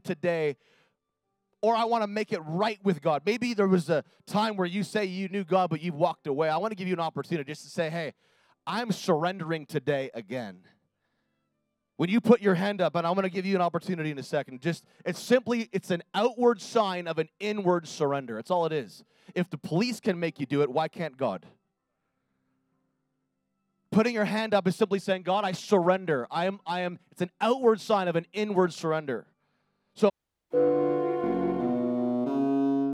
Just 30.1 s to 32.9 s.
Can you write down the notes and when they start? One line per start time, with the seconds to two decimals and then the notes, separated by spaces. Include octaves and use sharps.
30.53 D3 F4 F#4 B4
31.22 F#1
31.59 B2
32.26 C#3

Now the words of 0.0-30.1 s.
today, or I want to make it right with God. Maybe there was a time where you say you knew God, but you've walked away. I want to give you an opportunity just to say, hey, I'm surrendering today again. When you put your hand up, and I'm going to give you an opportunity in a second, just it's simply it's an outward sign of an inward surrender. It's all it is. If the police can make you do it, why can't God? Putting your hand up is simply saying, God, I surrender. I am, I am, it's an outward sign of an inward surrender. So